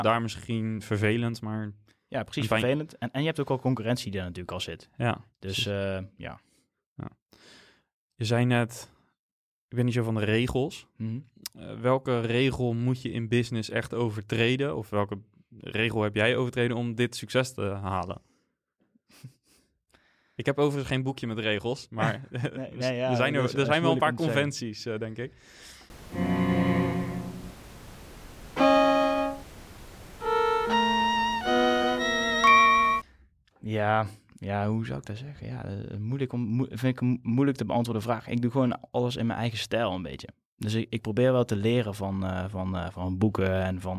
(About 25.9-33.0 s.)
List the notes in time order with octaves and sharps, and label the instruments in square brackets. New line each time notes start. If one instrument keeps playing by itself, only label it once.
[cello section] F#2 B2 F3
[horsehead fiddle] C#4 D#5
[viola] A4 A#4
[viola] A3 [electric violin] A#5
[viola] B3 F4 [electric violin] D#5 F#5
[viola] A#3 [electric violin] E5 A#6
[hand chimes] C#6 D7